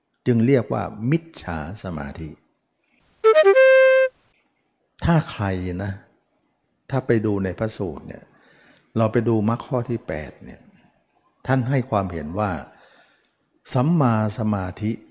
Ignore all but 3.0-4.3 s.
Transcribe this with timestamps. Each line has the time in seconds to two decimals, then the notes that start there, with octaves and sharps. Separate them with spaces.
3.24 A4
3.34 D#5
3.44 G4
3.55 C5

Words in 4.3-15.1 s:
ถ้าใครนะถ้าไปดูในพระสูตรเนี่ย เราไปดูมรรคข้อที่8เนี่ย ท่านให้ความเห็นว่าสัมมาสมาธิ